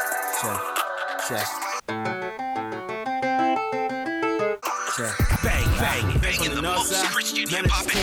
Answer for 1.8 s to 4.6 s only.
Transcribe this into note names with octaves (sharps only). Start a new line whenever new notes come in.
A2
F#3
A3
C4
A2
F#3
A3
C4
C4
E4
A4
C4
C4
E4
A4
G#3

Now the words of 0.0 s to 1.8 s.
Check, check,